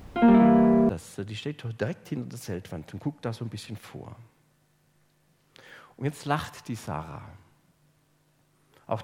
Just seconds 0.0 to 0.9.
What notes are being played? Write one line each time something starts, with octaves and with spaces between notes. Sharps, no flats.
F4
A#3
G3
E4
E3